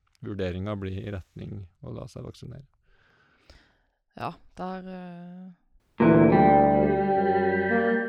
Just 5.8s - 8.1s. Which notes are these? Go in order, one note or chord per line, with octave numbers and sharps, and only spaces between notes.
D2 A#2 E3
G3
F#2
A#3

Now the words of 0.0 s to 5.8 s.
vurderinga blir i retning å la seg vaksinere. Ja, der